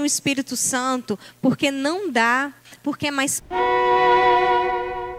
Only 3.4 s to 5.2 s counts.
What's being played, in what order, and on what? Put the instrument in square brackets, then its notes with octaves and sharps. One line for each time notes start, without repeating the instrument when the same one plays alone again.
[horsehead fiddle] F#4 B4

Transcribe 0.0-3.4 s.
o Espírito Santo, porque não dá, porque é mais